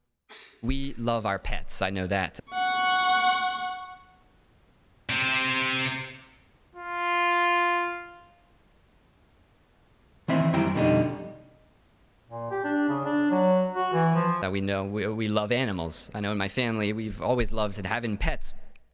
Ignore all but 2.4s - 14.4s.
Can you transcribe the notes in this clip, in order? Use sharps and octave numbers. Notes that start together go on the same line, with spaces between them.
F#5 C#6
C3 C4
F4
D#3 E3 C4 E5
F#2 G3 E4 G5 A#5
F2 B2 D3 G3 C#4 D#4
A#2
G4
D4
C#3
D4
F#3
F#4
E3
F3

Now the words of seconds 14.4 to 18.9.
Uh, we know we, we love animals. I know in my family we've always loved having pets.